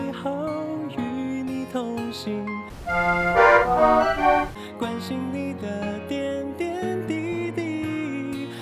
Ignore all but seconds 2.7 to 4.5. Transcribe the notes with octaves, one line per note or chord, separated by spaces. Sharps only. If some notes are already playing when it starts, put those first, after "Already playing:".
F3 F5
F4 G4 A#4 B4 D5 F5
F3 B3
A#3 D#4 F#4
G4 E5 F#6
D4 F#4 G5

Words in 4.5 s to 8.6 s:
关心你的点点滴滴。